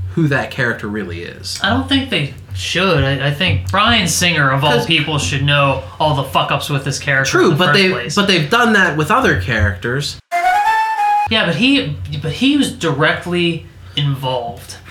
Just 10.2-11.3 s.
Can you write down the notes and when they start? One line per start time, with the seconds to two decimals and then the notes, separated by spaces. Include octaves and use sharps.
10.32 F5
10.43 F#5
10.53 G#5
10.65 A5
10.97 G#5